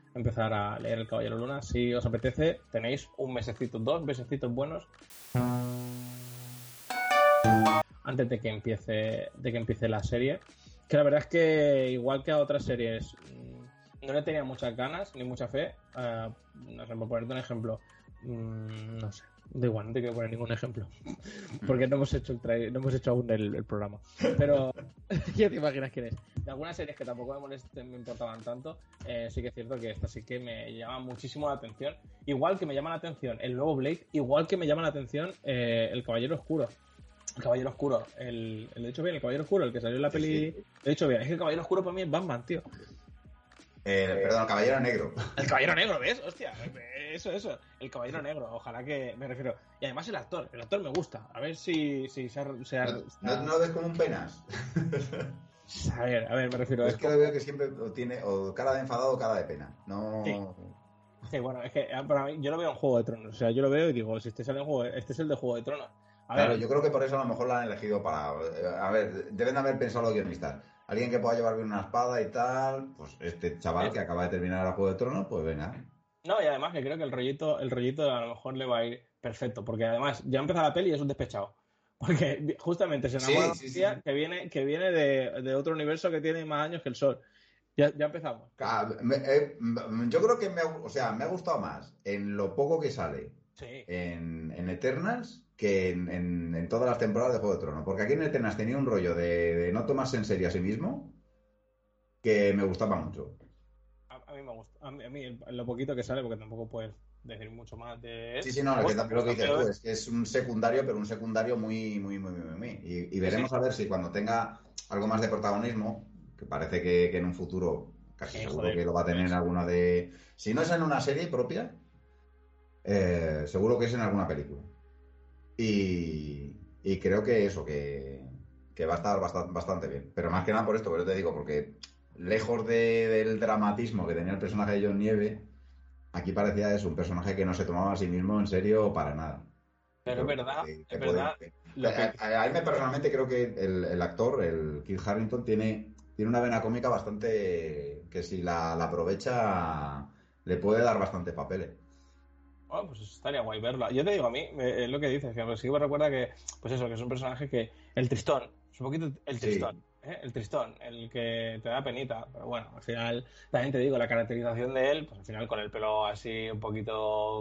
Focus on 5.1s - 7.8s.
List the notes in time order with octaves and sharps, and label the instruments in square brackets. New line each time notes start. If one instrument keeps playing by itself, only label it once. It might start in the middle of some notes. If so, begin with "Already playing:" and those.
[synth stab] B2
[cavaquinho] F#5
[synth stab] D5 [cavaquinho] F#5
[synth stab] A2 [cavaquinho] G5
[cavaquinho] D#4 D#5 C#6